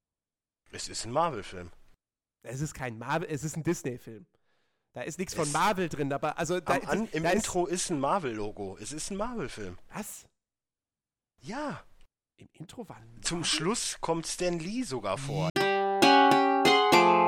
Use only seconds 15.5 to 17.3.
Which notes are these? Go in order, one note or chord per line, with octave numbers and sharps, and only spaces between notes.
G3 G4
C#4 G4 F#5 G#5
G4
G#4 F#5 C6
F3 A3 G#4 D6